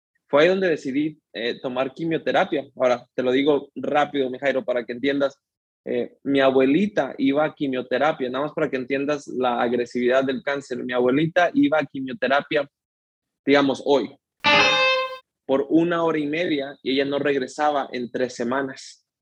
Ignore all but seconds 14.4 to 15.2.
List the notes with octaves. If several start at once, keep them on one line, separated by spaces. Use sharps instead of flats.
D4
G#4
C5